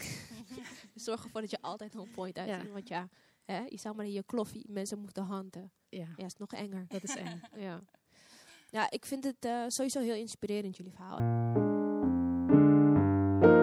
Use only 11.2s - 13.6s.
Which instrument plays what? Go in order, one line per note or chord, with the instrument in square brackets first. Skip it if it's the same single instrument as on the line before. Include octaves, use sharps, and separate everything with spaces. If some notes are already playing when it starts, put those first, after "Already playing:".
Already playing: [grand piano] A#2
G#3 D4
F2
D3 G#3 D4
G2
F3 A#3 D#4 A#4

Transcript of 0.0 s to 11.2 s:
Zorg ervoor dat je altijd on point uitziet. Ja. Want ja, hè, je zou maar in je kloffie mensen moeten handen. ja, Ja, is nog enger. dat is eng. Ja. ja, ik vind het eh, sowieso heel inspirerend, jullie verhaal.